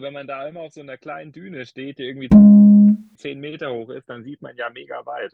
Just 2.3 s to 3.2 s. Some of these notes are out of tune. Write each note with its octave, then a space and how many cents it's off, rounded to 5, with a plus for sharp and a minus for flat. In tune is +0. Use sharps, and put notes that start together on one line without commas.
G#3 -15 C#4 +0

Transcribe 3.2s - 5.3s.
10 Meter hoch ist, dann sieht man ja mega weit.